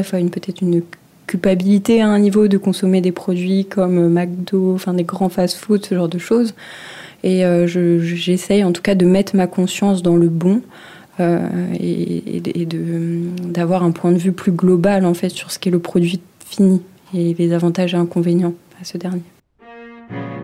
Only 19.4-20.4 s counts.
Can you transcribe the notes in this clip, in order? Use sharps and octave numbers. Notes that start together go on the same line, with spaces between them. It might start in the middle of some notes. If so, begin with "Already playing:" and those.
A#3
A#2 C#3 F3 F#3 G#3 B3